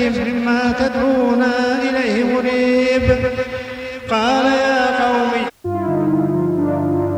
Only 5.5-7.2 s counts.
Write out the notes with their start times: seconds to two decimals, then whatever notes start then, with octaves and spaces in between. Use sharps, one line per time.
5.64 G2 F4
5.74 E4
5.85 D3 D#4
5.95 E4
6.11 G2
6.34 F3
6.58 G2 D4
6.81 F3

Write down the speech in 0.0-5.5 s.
مما تدعونا إليه مريب. قال